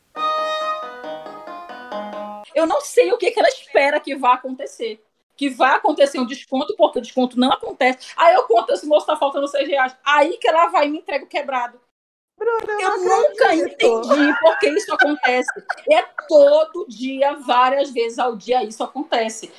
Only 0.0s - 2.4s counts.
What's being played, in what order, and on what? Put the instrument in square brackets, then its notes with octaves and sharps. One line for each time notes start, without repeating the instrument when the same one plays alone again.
[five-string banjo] D#3 [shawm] D#5
[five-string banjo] G#4
F4
B3
D#3
G#4
F4
B3
G#3
G#3